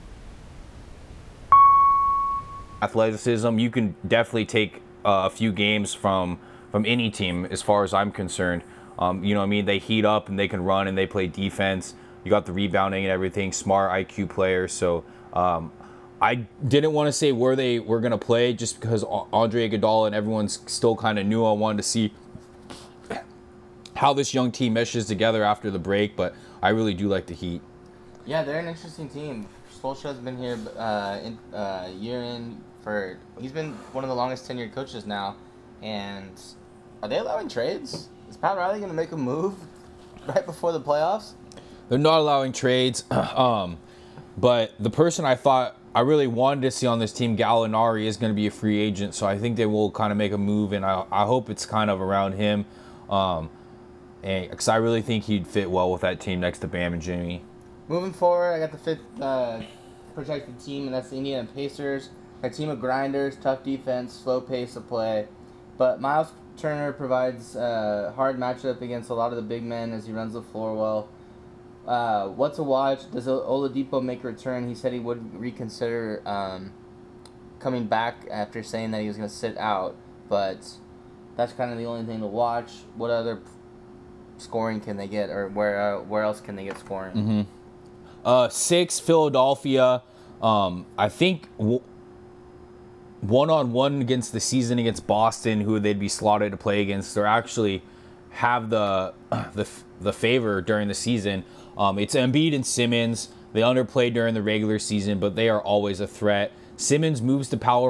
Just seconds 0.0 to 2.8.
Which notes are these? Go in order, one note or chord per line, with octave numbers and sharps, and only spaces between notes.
C#6